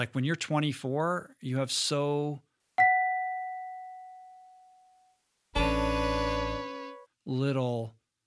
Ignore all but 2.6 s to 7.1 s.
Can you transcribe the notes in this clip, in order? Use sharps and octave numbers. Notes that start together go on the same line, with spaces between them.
F#5 B6
A1 E3 C#4 D4 A4 B4 C#5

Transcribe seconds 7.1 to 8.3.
little